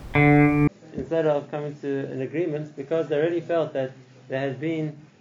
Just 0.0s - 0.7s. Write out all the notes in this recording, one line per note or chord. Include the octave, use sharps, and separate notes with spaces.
D3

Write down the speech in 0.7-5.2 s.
instead of coming to an agreement because they already felt that they had been